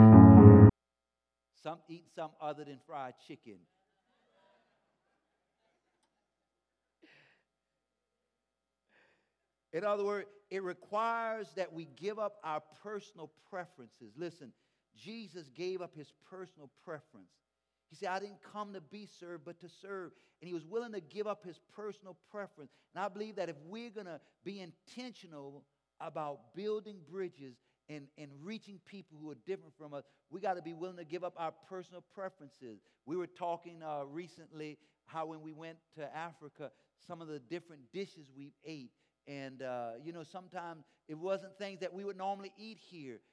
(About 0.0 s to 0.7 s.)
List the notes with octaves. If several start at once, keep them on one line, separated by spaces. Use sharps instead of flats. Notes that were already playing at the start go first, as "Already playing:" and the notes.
Already playing: A2
F#2
G#2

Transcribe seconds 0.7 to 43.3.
Some eat some other than fried chicken. In other words, it requires that we give up our personal preferences. Listen, Jesus gave up his personal preference. He said, I didn't come to be served, but to serve. And he was willing to give up his personal preference. And I believe that if we're going to be intentional about building bridges and, and reaching people who are different from us, we got to be willing to give up our personal preferences. We were talking uh, recently how when we went to Africa, some of the different dishes we ate and uh, you know, sometimes it wasn't things that we would normally eat here.